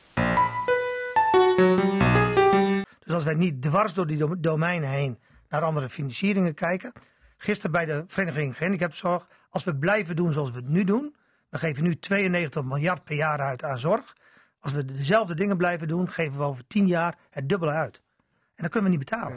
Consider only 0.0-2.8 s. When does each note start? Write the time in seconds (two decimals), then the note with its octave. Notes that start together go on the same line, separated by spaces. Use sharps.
0.17 A#1
0.37 B5
0.68 B4
1.16 A5
1.34 F#4
1.58 F#3
1.78 G3
2.00 B1
2.15 G#4
2.37 G4
2.53 G3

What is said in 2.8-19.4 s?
Dus als wij niet dwars door die dom- domeinen heen naar andere financieringen kijken. Gisteren bij de Vereniging Gehandicaptenzorg. Als we blijven doen zoals we het nu doen. We geven nu 92 miljard per jaar uit aan zorg. Als we dezelfde dingen blijven doen, geven we over 10 jaar het dubbele uit. En dat kunnen we niet betalen.